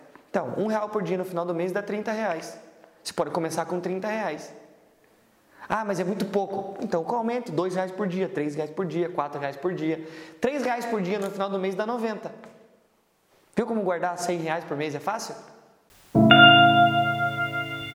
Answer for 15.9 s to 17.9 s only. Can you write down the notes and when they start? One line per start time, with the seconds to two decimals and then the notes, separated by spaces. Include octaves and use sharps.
16.15 A2 C#3 E4
16.31 F5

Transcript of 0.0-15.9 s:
Então, um real por dia no final do mês dá 30 reais. Você pode começar com 30 reais. Ah, mas é muito pouco. Então, qual aumento? Dois reais por dia, três reais por dia, quatro reais por dia. Três reais por dia no final do mês dá 90. Viu como guardar 100 reais por mês é fácil?